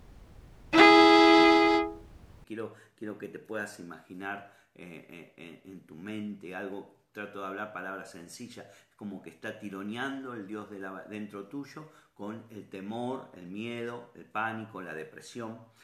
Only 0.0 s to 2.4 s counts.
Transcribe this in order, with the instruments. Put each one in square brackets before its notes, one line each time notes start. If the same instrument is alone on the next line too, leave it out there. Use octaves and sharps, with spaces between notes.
[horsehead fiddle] E4 G#4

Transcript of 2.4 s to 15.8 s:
Quiero, quiero que te puedas imaginar eh, eh, en tu mente algo trato de hablar palabras sencillas, como que está tironeando el Dios de dentro tuyo con el temor, el miedo, el pánico, la depresión.